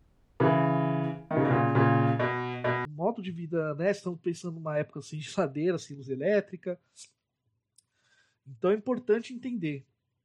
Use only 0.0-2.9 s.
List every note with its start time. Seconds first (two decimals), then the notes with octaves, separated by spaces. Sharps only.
0.40 C#3 E3
1.31 D#3
1.37 C#3
1.45 B2
1.51 A#2 C#3
1.75 A#2 C#3
2.19 B2
2.64 B2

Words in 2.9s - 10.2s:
no modo de vida, né? Estamos pensando numa época sem geladeira, sem luz elétrica. Então é importante entender.